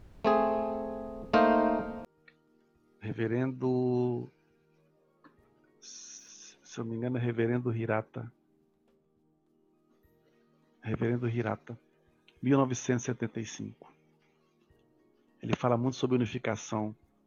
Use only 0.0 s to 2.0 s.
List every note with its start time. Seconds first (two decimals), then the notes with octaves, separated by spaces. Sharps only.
0.25 A3 C4 G#4
1.33 A3 A#3 D#4 A#4 C5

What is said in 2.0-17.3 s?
Reverendo. Se eu me engano, é Reverendo Hirata. Reverendo Hirata, 1975. Ele fala muito sobre unificação